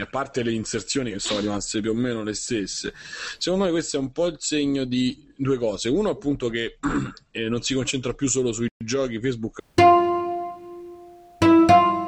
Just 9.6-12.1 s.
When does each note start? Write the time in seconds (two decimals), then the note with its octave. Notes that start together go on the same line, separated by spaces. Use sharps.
9.78 F4
11.42 E4
11.69 F4